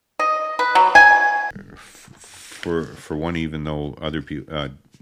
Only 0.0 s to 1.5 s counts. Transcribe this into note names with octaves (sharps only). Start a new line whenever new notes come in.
D#5
B4
F#3
G#5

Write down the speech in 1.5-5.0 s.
for for one, even though other people, uh,